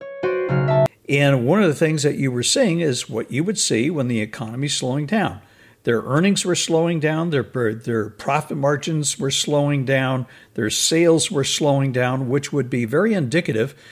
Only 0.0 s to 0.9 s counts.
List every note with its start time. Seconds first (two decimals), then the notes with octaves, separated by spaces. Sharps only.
0.01 C#5
0.23 F#4 C5 D5 F#5 G5 D#7
0.48 B1 C#3 F#4 F6
0.68 E5 A5